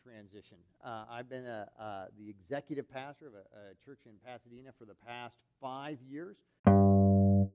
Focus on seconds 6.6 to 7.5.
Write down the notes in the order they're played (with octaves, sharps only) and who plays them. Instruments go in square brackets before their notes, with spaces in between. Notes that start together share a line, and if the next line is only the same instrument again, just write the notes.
[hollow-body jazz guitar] G2